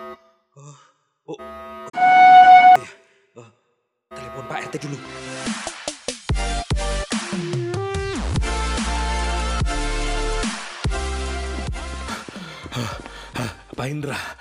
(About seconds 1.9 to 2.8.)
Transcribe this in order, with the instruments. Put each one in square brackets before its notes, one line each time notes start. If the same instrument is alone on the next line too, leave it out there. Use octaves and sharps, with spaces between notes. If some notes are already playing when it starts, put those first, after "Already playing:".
[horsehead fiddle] F#5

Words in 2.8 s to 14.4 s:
ya, oh, telepon Pak RT dulu. Pak Indra.